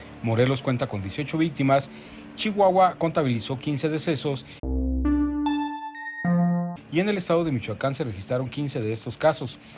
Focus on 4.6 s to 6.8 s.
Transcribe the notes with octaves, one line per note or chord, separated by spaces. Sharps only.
C2
D4
A5
A#6
F3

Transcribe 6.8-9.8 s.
y en el estado de Michoacán se registraron 15 de estos casos.